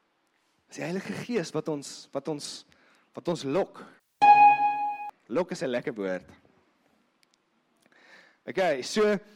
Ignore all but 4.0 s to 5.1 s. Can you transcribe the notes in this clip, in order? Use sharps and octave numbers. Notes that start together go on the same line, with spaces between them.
G#5